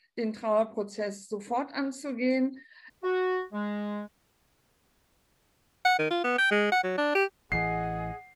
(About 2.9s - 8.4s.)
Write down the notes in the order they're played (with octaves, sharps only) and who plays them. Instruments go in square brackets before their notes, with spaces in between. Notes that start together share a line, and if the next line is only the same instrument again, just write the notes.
[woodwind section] F#4
G#3
[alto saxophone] F#5
D#3
F4
B3
G5
G#3
F#5
F#3
D4
G4
[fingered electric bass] A1 E3 [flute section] G#4 D#5 [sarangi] F#5 [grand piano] C7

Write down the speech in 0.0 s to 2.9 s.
den Trauerprozess sofort anzugehen,